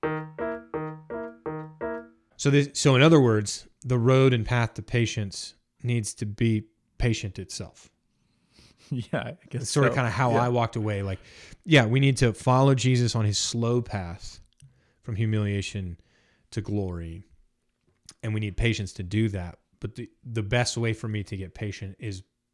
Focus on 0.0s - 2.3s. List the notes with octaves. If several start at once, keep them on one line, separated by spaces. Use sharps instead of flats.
D#3
A#3 E4
D#3
A#3 E4
D#3
A#3 E4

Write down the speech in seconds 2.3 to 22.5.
So this, so in other words, the road and path to patience needs to be patient itself. Yeah. I guess It's sort of kind of how Yeah. I walked away. Like, yeah, we need to follow Jesus on his slow path from humiliation to glory. And we need patience to do that. But the, the best way for me to get patient is